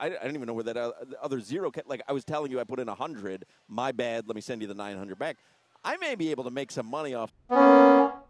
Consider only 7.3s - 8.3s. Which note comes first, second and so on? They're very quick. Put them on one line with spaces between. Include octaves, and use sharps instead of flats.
B3 C#4 A#3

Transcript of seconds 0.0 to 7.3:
I, I didn't even know where that uh, other zero. Ca- like I was telling you, I put in a hundred. My bad. Let me send you the nine hundred back. I may be able to make some money off